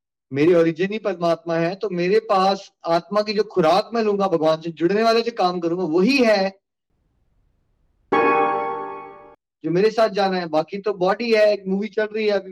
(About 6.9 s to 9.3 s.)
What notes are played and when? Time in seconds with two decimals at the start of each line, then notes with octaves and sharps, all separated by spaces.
8.12 D4 G4 A#4 G#5 C#6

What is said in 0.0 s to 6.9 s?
मेरी ओरिजिन ही परमात्मा है तो मेरे पास आत्मा की जो खुराक मैं लूँगा, भगवान से जुड़ने वाले जो काम करूँगा, वही है